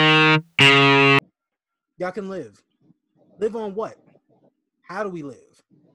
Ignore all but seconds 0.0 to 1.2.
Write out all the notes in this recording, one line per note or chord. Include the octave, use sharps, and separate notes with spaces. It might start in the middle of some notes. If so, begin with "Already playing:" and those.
Already playing: D#3
C#3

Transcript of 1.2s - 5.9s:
Y'all can live. Live on what? How do we live?